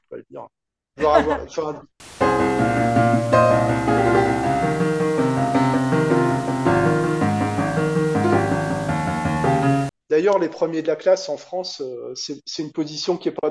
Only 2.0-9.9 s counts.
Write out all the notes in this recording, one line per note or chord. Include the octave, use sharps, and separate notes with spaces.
C2 G#4 C5
C2
A#2
A#2
A#2
A#2
A#2 C5 D#5
C2
C2
A#2 G#4
G4
C2 F4
G4
C2
C#2
D#3
D#3
D#3
C3
C#2
C3
C3
D#3
C3 F4
C#2
C3
G#1 F4
D#3
D#3
G#2
G#2
G#1
D#3
D#3
G#2
F4
G#1 G4
G#1
G#1
D#2
D#2
D#2
C#3 G4
C#3